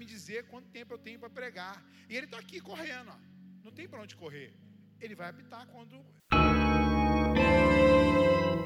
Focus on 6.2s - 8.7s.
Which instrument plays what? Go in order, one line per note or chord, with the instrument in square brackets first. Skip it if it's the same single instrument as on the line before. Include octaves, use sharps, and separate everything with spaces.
[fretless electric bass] D2 D#3 [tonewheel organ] D#4 C#6 [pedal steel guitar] B4 G#5 E6
[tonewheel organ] F#2 E3 B5 [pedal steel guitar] D4 A5 [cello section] C5